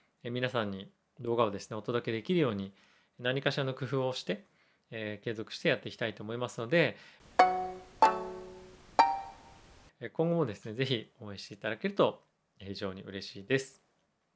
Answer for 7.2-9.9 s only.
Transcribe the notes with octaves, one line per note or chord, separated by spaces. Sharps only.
F#3 F#5
F#3 A3 A5
G5 A#5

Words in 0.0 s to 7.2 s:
皆さんに動画をですね、お届けできるように何かしらの工夫をして、えー、継続してやっていきたいと思いますので、